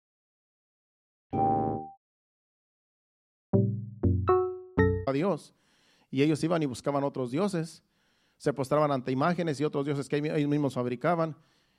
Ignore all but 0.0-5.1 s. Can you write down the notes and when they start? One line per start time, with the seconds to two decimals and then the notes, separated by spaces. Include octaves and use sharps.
1.33 A1 D#2 A2 C#3 G5
3.53 A2 C3 G3
4.03 F#2 A#2
4.28 F#4 E6
4.77 B1 F#2 A4 A#6